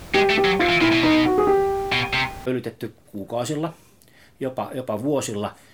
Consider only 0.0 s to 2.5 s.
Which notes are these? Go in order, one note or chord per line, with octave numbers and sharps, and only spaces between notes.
G#3 G4
A3
G4
F#3
F4
E3
A#2 E4
B2
D#4
F#4
G#4
G4
B2
C3